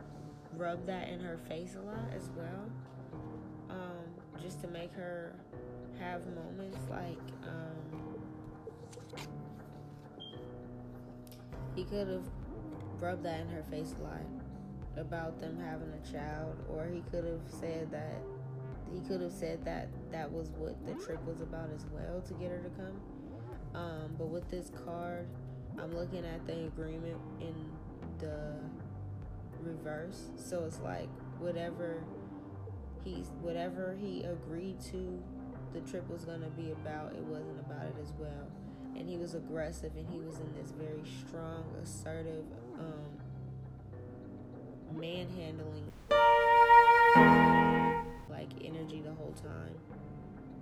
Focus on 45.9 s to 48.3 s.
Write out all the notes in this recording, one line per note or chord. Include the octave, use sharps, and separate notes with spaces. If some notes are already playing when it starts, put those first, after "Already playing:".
A#4 D5
E2 G#3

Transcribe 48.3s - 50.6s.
like energy the whole time.